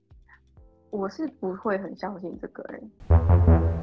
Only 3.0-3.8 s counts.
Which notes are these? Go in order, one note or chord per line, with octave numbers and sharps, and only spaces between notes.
E2
F2
E2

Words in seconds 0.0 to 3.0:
我是不会很相信这个哎、